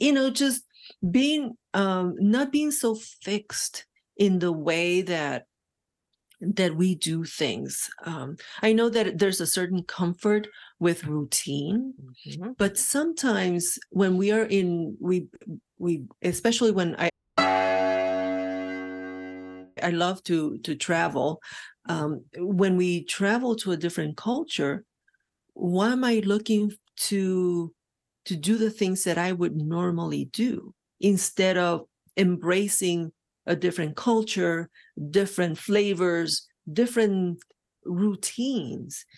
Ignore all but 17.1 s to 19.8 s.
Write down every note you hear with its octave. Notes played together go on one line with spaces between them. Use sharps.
F#2 E5